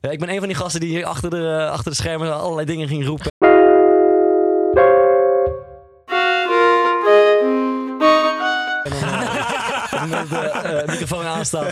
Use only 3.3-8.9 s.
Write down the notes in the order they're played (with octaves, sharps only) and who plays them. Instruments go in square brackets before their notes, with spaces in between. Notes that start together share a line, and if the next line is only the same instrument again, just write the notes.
[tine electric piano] E4 F#4 G#4 D#5 F5
G4 C5 C#5 F5 C#6
[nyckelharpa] F#4 F5
F4 A#4
G#4 D#5
C4
D#4 C#6
F#5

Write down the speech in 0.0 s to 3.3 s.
Ja, ik ben een van die gasten die hier achter de, achter de schermen allerlei dingen ging roepen.